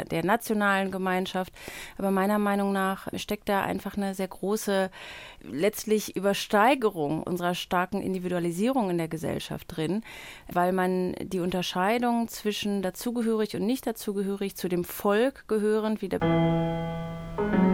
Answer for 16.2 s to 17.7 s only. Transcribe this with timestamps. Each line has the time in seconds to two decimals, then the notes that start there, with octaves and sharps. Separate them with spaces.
16.21 E3
17.38 G#3
17.53 F#3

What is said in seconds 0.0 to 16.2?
der nationalen Gemeinschaft. Aber meiner Meinung nach steckt da einfach eine sehr große, letztlich Übersteigerung unserer starken Individualisierung in der Gesellschaft drin, weil man die Unterscheidung zwischen dazugehörig und nicht dazugehörig, zu dem Volk gehörend, wie der